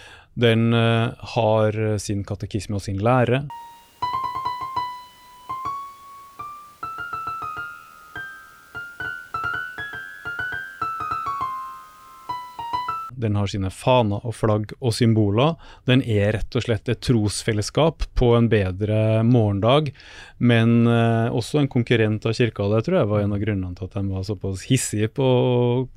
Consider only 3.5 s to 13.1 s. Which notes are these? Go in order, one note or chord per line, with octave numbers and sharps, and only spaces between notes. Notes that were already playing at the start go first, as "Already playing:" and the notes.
Already playing: A#5
B5
C6
B5
C6
B5
C6
B5
C6
C#6
D6
E6
F6
E6
E6
D#6
F6
G6
F6
F#6
F6
E6
F6
F#6
G#6
G6
F6
F#6
G6
E6
D#6
E6
C#6
C6
B5
A#5
B5
E6